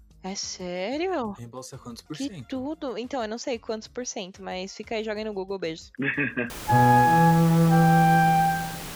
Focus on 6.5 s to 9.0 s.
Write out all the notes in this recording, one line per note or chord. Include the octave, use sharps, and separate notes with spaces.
B2 G#5
E3
G5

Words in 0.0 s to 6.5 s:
é sério? Reembolsa quantos por Que cento? tudo. Então, eu não sei quantos por cento, mas fica aí, joga aí no Google, beijos.